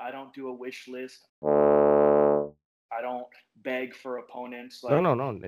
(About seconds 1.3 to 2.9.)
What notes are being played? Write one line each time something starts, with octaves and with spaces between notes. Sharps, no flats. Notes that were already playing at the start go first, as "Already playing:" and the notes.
D2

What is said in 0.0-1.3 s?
I don't do a wish list.